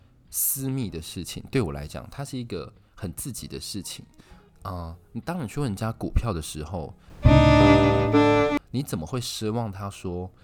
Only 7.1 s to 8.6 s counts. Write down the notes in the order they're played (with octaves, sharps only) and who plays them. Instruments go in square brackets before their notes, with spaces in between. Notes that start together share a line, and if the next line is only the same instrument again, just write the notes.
[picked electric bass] C#2 C3 [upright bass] A2 [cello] D4 D#4
[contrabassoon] G2
[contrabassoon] D3 [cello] D4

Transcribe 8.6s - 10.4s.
你怎么会奢望他说？